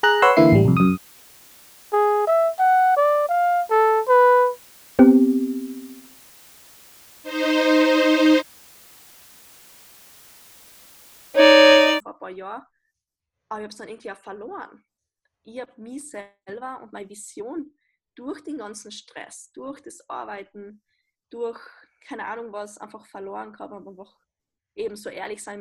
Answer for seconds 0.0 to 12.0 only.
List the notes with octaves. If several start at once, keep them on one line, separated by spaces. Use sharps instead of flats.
G#4 A#5 F#6
B4 C#5 F#5 C6 E6
D3 E3 A#3 E4 C7
A1 G3
C2 F2
F#2 D#6
G#4
E5
F#5
D5
F5
A4
B4
B3 C4 G4
D#4 C5
D#4 C#5 D5